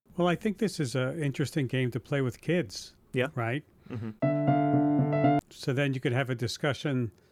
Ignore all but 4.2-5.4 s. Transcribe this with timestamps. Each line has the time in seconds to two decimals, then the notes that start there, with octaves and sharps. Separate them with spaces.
4.22 D3 E5
4.47 D3 F5
4.73 D3
4.99 D3
5.12 E5
5.24 D3 F5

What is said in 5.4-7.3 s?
So then you could have a discussion